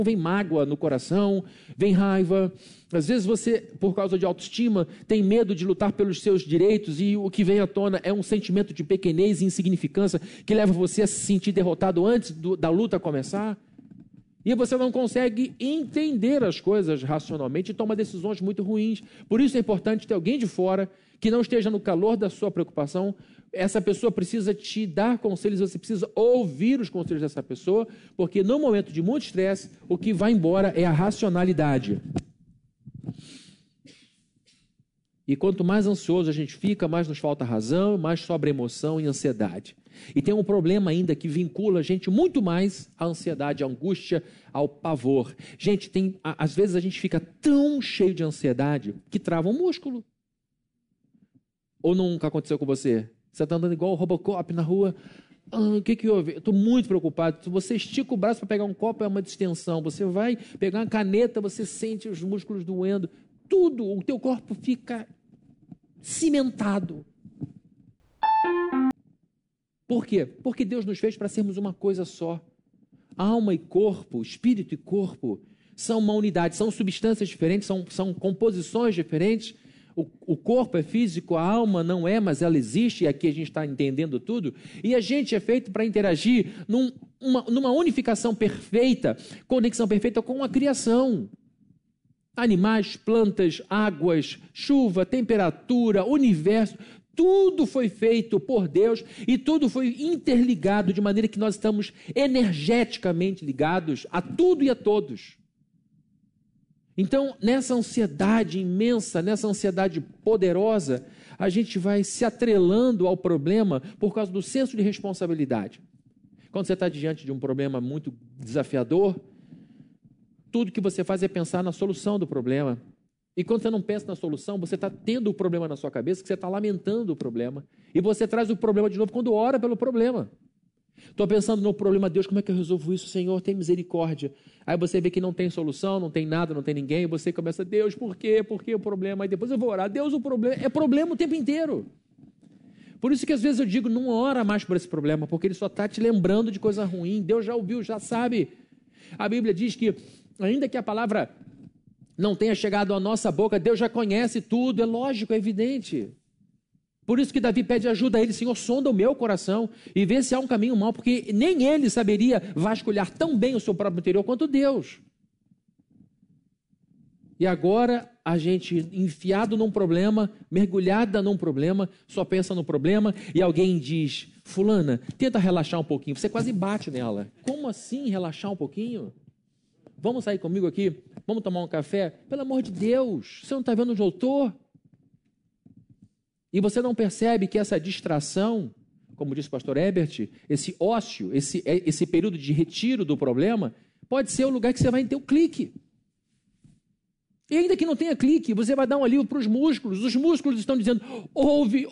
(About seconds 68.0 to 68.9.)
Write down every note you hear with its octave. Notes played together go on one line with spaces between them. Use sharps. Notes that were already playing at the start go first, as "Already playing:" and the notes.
A5
F4
C4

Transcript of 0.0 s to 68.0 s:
vem mágoa no coração, vem raiva às vezes você, por causa de autoestima, tem medo de lutar pelos seus direitos e o que vem à tona é um sentimento de pequenez e insignificância que leva você a se sentir derrotado antes do, da luta começar. E você não consegue entender as coisas racionalmente e toma decisões muito ruins. Por isso é importante ter alguém de fora que não esteja no calor da sua preocupação. Essa pessoa precisa te dar conselhos, você precisa ouvir os conselhos dessa pessoa, porque no momento de muito estresse, o que vai embora é a racionalidade. E quanto mais ansioso a gente fica, mais nos falta razão, mais sobra emoção e ansiedade. E tem um problema ainda que vincula a gente muito mais à ansiedade, à angústia, ao pavor. Gente, tem, às vezes a gente fica tão cheio de ansiedade que trava um músculo. Ou nunca aconteceu com você? Você está andando igual o Robocop na rua. O que, que houve? Estou muito preocupado. Você estica o braço para pegar um copo, é uma distensão. Você vai pegar uma caneta, você sente os músculos doendo tudo, o teu corpo fica cimentado.